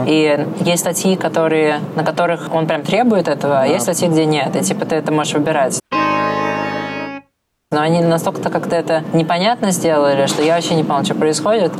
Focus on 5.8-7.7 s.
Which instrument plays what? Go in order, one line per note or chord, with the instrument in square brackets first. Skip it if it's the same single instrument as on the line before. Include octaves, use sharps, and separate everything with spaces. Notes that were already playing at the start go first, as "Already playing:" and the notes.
[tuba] G#1 [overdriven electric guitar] C#4 [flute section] D#4 A4 D5 [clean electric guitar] C5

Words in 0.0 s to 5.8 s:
И есть статьи, которые, на которых он прям требует этого, а есть статьи, где нет. И, типа, ты это можешь выбирать.